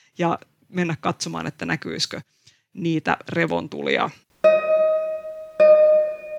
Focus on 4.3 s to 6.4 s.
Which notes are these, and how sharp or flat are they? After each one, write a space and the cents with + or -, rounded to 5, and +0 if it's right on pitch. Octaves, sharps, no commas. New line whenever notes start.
D#5 +15
D#5 -25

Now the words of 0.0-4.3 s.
ja mennä katsomaan, että näkyisikö niitä revontulia.